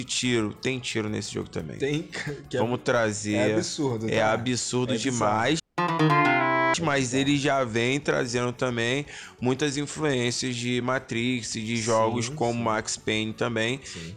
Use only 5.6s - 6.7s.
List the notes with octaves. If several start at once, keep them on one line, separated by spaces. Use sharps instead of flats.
F3
E3
D#3
D3 F4
C3
E4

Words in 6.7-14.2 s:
bizarro, é mas ele já vem trazendo também muitas influências de Matrix, de jogos Sim, como sim. Max Payne também. Sim.